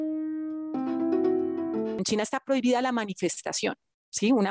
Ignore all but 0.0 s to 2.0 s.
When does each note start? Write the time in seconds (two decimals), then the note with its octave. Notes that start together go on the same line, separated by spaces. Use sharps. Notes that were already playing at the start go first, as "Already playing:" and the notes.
Already playing: D#4
0.74 C4
0.86 E4
1.00 E4
1.12 F#4
1.24 F#4
1.57 E4
1.74 A3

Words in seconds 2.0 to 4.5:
en China está prohibida la manifestación, ¿sí? Una